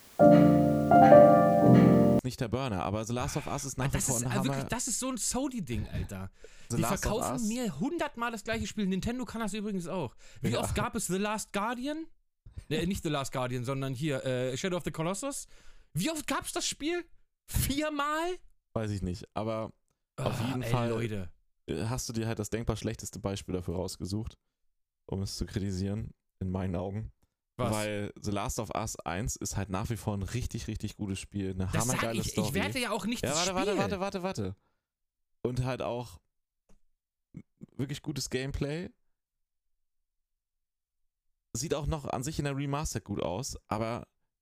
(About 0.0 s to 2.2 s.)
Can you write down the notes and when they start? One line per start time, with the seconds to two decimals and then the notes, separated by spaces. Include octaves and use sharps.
0.19 F2 D3 A3 C4 D5 F5
0.91 D3 A3 C4 F5
1.02 G5
1.11 D5 F5
1.61 F2 C3 G3 A#3 D4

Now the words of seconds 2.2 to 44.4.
ist nicht der Burner, aber The Last of Us ist nach wie vor ein äh, Hammer. wirklich, das ist so ein Sony-Ding, Alter. The Die Last verkaufen mir hundertmal das gleiche Spiel. Nintendo kann das übrigens auch. Wie Ja. oft gab es The Last Guardian? Ne, nicht The Last Guardian, sondern hier äh, Shadow of the Colossus. Wie oft gab es das Spiel? Viermal? Weiß ich nicht, aber Auf jeden ey, Fall. Leute. äh, hast du dir halt das denkbar schlechteste Beispiel dafür rausgesucht, um es zu kritisieren, in meinen Augen. Was? Weil The Last of Us 1 ist halt nach wie vor ein richtig, richtig gutes Spiel. Eine das hammergeile ich, Story. ich werte ja auch nicht Ja, das warte, warte, warte, warte, warte. Und halt auch wirklich gutes Gameplay. Sieht auch noch an sich in der Remaster gut aus, aber